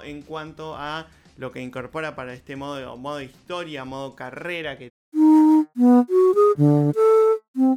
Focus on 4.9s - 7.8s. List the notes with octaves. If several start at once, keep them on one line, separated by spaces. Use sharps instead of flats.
D#4
B3
F#4
G#4
D3
A4
C4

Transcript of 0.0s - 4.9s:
en cuanto a lo que incorpora para este modo, modo historia, modo carrera que